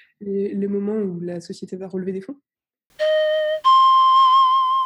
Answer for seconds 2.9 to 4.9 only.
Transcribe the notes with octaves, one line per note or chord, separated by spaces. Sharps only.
D#5
C6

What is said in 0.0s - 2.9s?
les, les, moments où la société va relever des fonds,